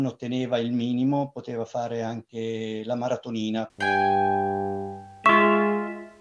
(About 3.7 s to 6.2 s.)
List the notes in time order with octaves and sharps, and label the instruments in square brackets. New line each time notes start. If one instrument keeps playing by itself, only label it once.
[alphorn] G2 [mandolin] G5 G#5
[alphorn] G#3 [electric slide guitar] F4 E5 [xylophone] C#6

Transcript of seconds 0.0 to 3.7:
otteneva il minimo poteva fare anche la maratonina,